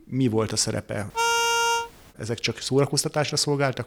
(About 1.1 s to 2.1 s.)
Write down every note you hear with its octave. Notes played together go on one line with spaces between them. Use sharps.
A#4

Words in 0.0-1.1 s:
mi volt a szerepe?